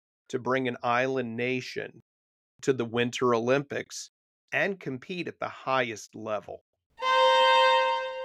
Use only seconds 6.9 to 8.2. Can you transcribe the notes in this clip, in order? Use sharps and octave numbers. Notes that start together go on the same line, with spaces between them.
C5 A#5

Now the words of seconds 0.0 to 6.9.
to bring an island nation to the Winter Olympics and compete at the highest level.